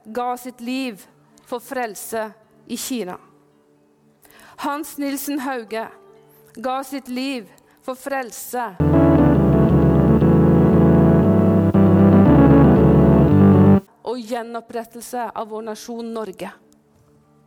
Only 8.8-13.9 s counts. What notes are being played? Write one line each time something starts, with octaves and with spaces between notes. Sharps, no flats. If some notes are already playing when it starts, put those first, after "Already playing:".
Already playing: E2 D3
C#4 E4
D2 C#3 E3 B3 D4
G3
F#3 A3
D2 C#3 E3 F#3
F#3
G3
F#3 A3
E2 C#3 E3 F#3 A3
E2 C#3 E3
G2 E3
G2 E3 G3
F#3
G3
G3 B3
D2 C#3 E3 B3 D4
A3 C#4
A3 C#4
G3 B3
D2 C#3 E3 F#3 A3
G2 D3
G3
F#3
G3